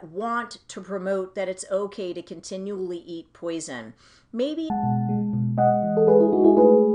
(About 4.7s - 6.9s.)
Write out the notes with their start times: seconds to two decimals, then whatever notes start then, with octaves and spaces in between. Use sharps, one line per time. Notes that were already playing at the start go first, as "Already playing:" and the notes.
Already playing: G#3 F#5 A5
4.83 B2
5.09 G#3
5.33 B2
5.58 G#3 D#5 F#5
5.83 E3
5.97 A4
6.07 G#3 G#4 B4
6.20 E4 G#4
6.32 G#3 D#4 F#4
6.44 E4 G#4
6.57 A3 G#4 B4